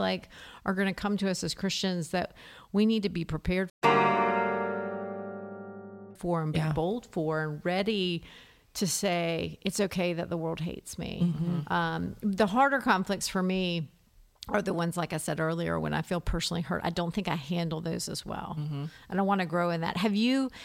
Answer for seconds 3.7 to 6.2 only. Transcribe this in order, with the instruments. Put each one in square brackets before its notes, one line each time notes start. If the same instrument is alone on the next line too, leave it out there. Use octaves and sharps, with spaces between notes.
[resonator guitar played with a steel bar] G#2 D3 F#3 G3 A#3 A#5